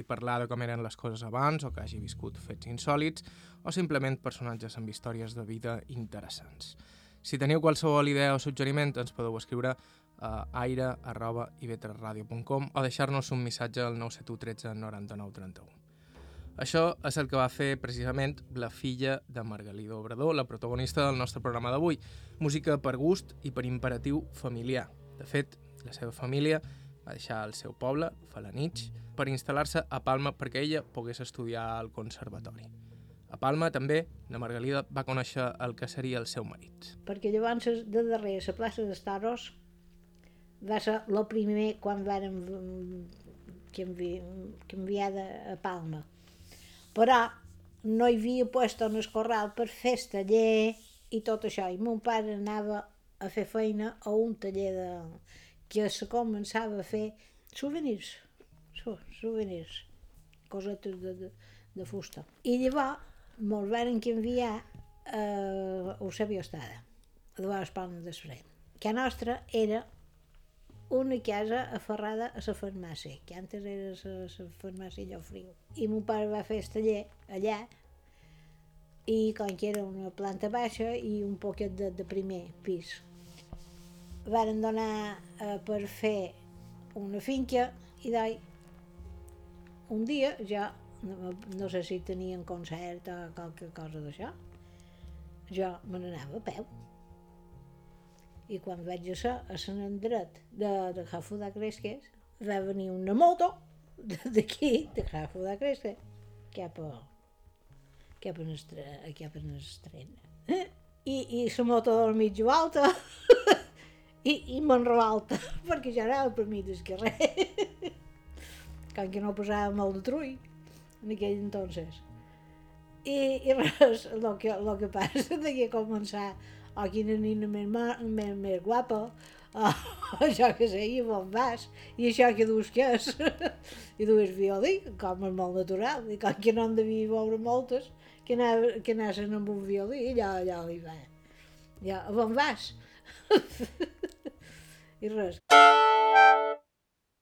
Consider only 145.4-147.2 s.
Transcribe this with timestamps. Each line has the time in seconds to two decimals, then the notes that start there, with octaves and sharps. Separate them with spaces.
145.51 D4 A4 E5 F5
146.14 G5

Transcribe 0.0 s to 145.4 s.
parlar de com eren les coses abans o que hagi viscut fets insòlids o simplement personatges amb històries de vida interessants. Si teniu qualsevol idea o suggeriment, ens podeu escriure a aire.ib3radio.com o deixar-nos un missatge al 971 13 99 31. Això és el que va fer precisament la filla de Margalida Obrador, la protagonista del nostre programa d'avui. Música per gust i per imperatiu familiar. De fet, la seva família va deixar el seu poble, Falanich, per instal·lar-se a Palma perquè ella pogués estudiar al conservatori. A Palma, també, la Margalida va conèixer el que seria el seu marit. Perquè llavors, de darrere, a la plaça de Toros, va ser el primer quan vàrem canviar a Palma però no hi havia puesto en el corral per fer taller i tot això, i mon pare anava a fer feina a un taller de... que se començava a fer souvenirs, souvenirs, cosetes de, de, de fusta. I llavors mos van canviar a Eusebio Estada, a palmes d'Esfrent, que a nostra era una casa aferrada a la farmàcia, que antes era la, farmàcia Llofriu. I mon pare va fer el taller allà, i com que era una planta baixa i un poquet de, de primer pis. Varen donar eh, per fer una finca i d'ahí un dia ja, no, no sé si tenien concert o qualque cosa d'això, jo me n'anava a peu i quan vaig a ser a Sant Andret de, de Jafo de Cresques, va venir una moto d'aquí, de Jafo de Cresques, cap a, cap a, estre, cap a estren. I, i la moto del mig alta i, i m'enrebalta, perquè ja anava per mi d'esquerrer. Com que no posava molt de trull en aquell entonces. I, i res, el que, lo que passa de que començar oh, quina nina més, més, més guapa, oh, això que sé, i on vas, i això que duus que és, i dues violí, com és molt natural, i com que no en devia veure moltes, que, anava, que anaven amb un violí, i allò, allò hi va. Ja, on vas? I res,